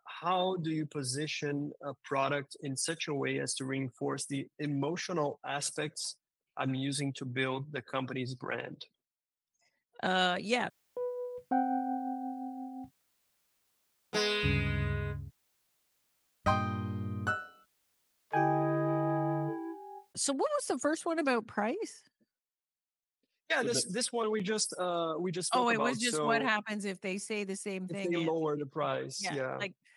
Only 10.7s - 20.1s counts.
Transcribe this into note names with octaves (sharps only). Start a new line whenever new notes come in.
B4
C4 F#5 G5
G#3 B3
D2 G2 C#3
G2 A#2 D#5 G5 C6
E6 F#6
D3 E4 G4 D#5 G5 G#5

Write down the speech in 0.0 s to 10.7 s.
How do you position a product in such a way as to reinforce the emotional aspects I'm using to build the company's brand? Uh, yeah.